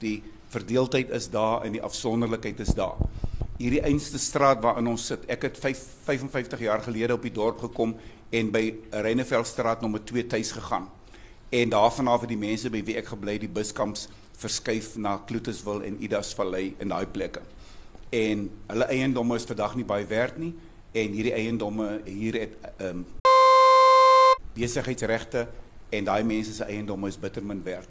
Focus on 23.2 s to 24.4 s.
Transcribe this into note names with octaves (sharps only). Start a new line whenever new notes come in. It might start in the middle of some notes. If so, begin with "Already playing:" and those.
C5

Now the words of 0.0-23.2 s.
Die verdeeldheid is daar en die afsonderlikheid is daar. Hierdie einste straat waarin ons sit. Ek het 5 55 jaar gelede op die dorp gekom en by Reineveldstraat nommer 2 tuis gegaan en daarvan af het die mense by wie ek gebly die buskamps verskuif na Kloetuswil en Idas Vallei in daai plekke. En hulle eiendomme is vandag nie baie werd nie en hierdie eiendomme hier het ehm um,